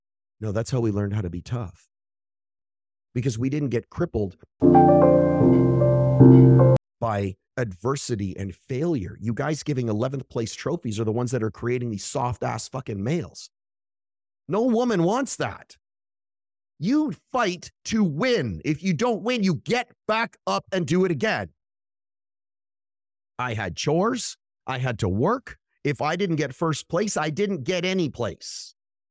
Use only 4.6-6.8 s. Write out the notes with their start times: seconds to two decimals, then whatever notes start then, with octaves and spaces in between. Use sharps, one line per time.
4.61 F2 D3 F3
4.74 G5
4.88 D5
5.02 C5
5.40 C2 C3 F3
5.80 D5
6.19 C2 C3 F3
6.59 C5